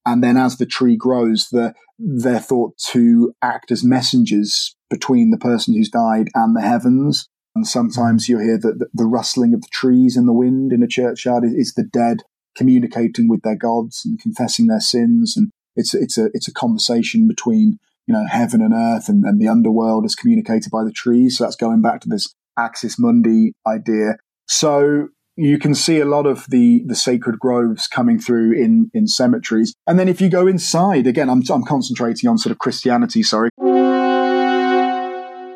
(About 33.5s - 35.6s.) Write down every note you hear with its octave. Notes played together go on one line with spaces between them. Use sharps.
C4 F#4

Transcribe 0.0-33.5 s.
And then as the tree grows, the, they're thought to act as messengers between the person who's died and the heavens. And sometimes you hear that the, rustling of the trees in the wind in a churchyard is, is the dead communicating with their gods and confessing their sins. And it's, it's a, it's a conversation between you know, heaven and earth and, and the underworld is communicated by the trees. So that's going back to this axis mundi idea. So you can see a lot of the the sacred groves coming through in in cemeteries. And then if you go inside, again, I'm I'm concentrating on sort of Christianity, sorry,